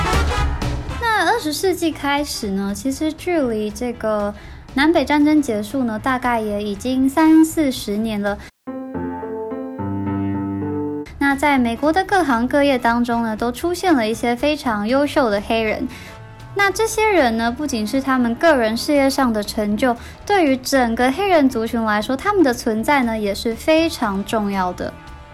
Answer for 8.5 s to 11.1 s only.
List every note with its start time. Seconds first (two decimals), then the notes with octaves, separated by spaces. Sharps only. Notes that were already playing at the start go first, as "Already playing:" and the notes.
8.67 C4
8.94 F2
9.22 A3
9.51 C4
9.78 G2
10.06 G2
10.34 G2
10.62 D3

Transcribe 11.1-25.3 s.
那在美国的各行各业当中呢，都出现了一些非常优秀的黑人。那这些人呢，不仅是他们个人事业上的成就，对于整个黑人族群来说，他们的存在呢也是非常重要的。